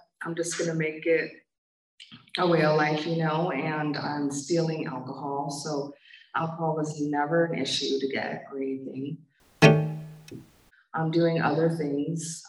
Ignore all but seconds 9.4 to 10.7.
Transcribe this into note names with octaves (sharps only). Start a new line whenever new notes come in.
D#3 A3 C#4 D4 G4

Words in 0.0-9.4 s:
I'm just going to make it a way of life, you know, and I'm stealing alcohol. So alcohol was never an issue to get or anything.